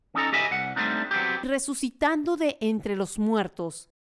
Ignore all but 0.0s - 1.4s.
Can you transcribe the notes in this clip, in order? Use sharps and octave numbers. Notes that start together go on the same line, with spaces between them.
C#4 D#4 A4 A#5
G4 A4 D#5 E5 G#5 B5
C2 F#5
G3 A3 C4 D4 D#4
F#3 B3 C4 G4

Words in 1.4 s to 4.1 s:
resucitando de entre los muertos.